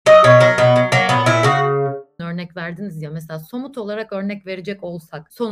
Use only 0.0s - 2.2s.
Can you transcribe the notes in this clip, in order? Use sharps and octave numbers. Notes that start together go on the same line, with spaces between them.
F#3 D#5
B2 C#5
F#3 A#4
B2 B3
F#3
F#3 A#3
A#2 B3
A#2 E4
C#3 F#4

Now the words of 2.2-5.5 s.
örnek verdiniz ya. Mesela somut olarak örnek verecek olsak son